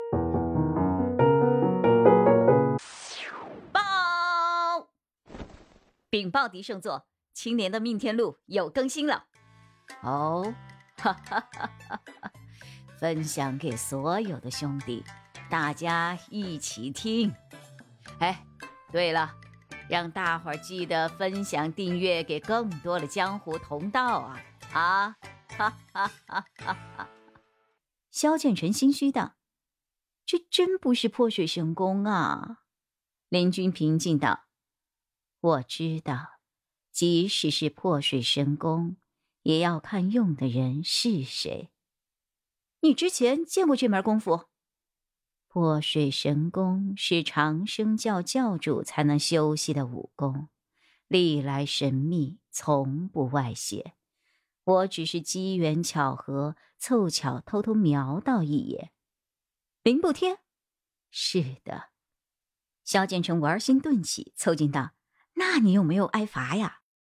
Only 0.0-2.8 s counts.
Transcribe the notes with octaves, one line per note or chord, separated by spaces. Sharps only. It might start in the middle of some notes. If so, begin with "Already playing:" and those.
Already playing: A#4
E2
E2
D#3
F#2
B3
C#3 A#4
B3
F#3
A#2 A#4
F#3 G#4 B4
A#2 A#4 C#5
A#4
C#3 G#4 B4